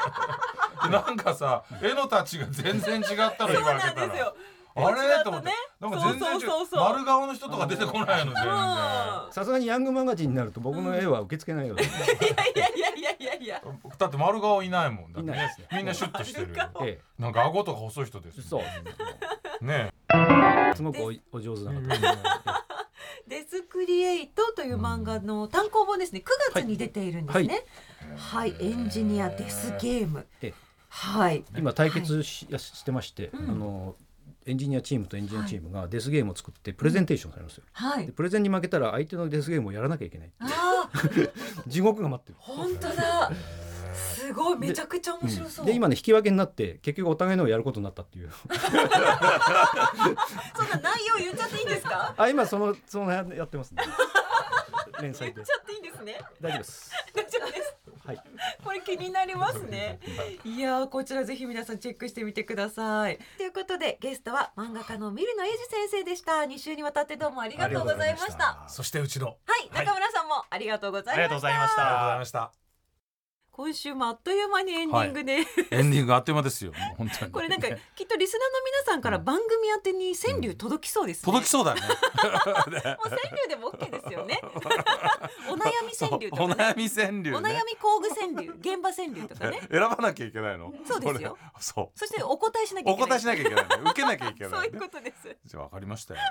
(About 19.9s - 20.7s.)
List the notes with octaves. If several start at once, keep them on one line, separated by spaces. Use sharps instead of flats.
E3 E5
C#4 D4 C5 C#5
D4 F4 G4
D4 F#4 G#4 B4